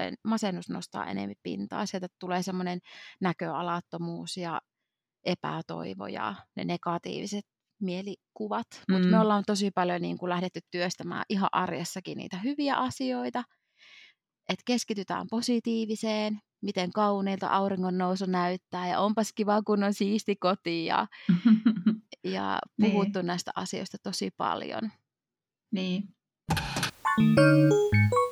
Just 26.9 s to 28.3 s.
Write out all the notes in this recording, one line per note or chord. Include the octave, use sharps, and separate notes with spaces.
A5 C6 C#6 F#6 A6
D#3 A3
D3 D#4 C#5 F6 G6
G#4
G#2 C#7
B4 C#6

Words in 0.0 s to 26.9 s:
masennus nostaa enemmän pintaa. Sieltä tulee semmoinen näköalattomuus ja epätoivo ja ne negatiiviset mielikuvat. Mm. Mutta me ollaan tosi paljon niin kuin lähdetty työstämään ihan arjessakin niitä hyviä asioita. Että keskitytään positiiviseen, miten kauneilta auringon nousu näyttää ja onpas kiva, kun on siisti koti ja, ja puhuttu niin. näistä asioista tosi paljon. Niin.